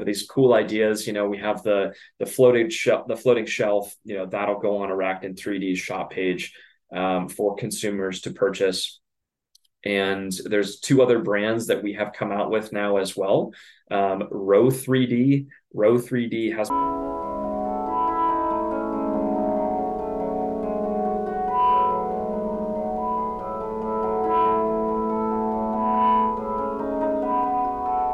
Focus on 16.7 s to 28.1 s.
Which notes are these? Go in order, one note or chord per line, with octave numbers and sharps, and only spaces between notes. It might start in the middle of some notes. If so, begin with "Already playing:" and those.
Already playing: B3 C#4 E4 G#4
E3
C#4
G#3
F#4
A4
E4
E4
D#4
A3
C#4
G#3
F#3
D#4
F#3
C#3
A3
F#3
F#4
G#3
F#4
F#4
F#4
B4
A2
F#3
G#3
D#4
D#4
F#3
B4
G#4
A2
A3
A2
F#3
E4
A3
E3
A3
A4
F#4
A2
B3
B4
G#4
A2
C#4
D#4
D#4
B3
B3
F#4
A4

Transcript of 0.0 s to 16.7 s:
with these cool ideas. You know, we have the the floating shelf, the floating shelf. You know, that'll go on a rack Arachnid 3D shop page um, for consumers to purchase. And there's two other brands that we have come out with now as well. Um, Row 3D. Row 3D has